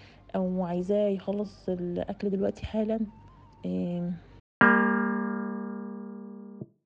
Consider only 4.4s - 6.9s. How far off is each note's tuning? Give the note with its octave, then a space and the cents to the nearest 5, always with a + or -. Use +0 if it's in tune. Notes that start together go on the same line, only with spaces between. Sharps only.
G3 +35 A#3 +0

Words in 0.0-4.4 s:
أو عايزاه يخلص الأكل دلوقتي حالا آم،